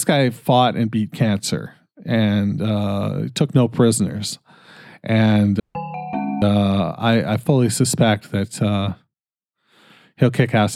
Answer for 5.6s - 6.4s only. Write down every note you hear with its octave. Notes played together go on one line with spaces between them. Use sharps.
D#3 G#5
F#5
G#3 C#4 F#5